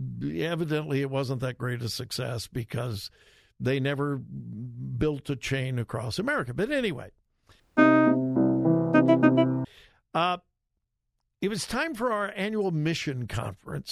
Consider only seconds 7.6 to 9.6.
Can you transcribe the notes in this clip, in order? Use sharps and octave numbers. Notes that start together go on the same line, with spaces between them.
C3 D#4
C3
C2
E3
C3 D#4
E4
C3 D#4
E4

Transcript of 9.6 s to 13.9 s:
uh, it was time for our annual mission conference.